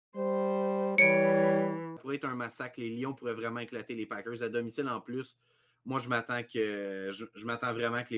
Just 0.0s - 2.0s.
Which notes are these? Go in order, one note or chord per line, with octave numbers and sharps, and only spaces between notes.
G3 C5
E3 G3 C#5 C#7 D7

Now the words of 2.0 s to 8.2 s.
pourrait être un massacre. Les Lions pourraient vraiment éclater les Packers à domicile en plus. Moi, je m'attends que je, m'attends vraiment que les